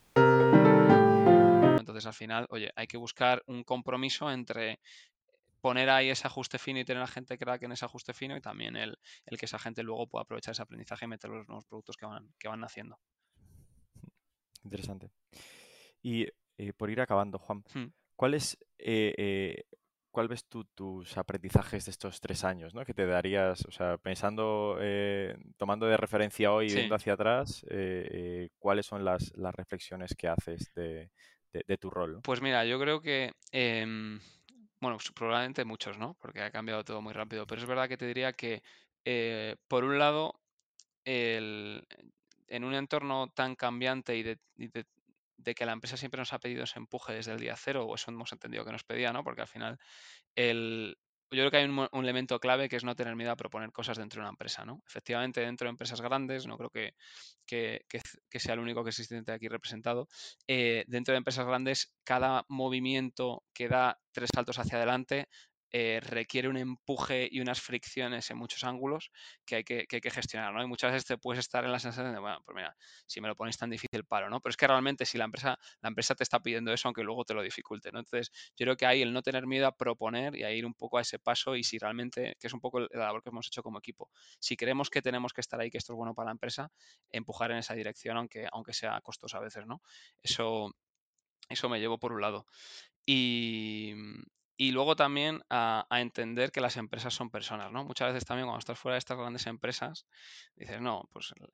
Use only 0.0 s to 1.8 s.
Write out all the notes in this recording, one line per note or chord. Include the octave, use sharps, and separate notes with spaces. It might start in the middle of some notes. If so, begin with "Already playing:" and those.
C3 A#4
A#4
D#3 G3
A4
A2 G4
F3 F4
C3 D#4